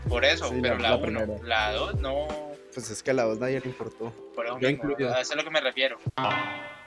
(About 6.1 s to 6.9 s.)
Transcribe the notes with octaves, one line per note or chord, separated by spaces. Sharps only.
C3
G#2
D4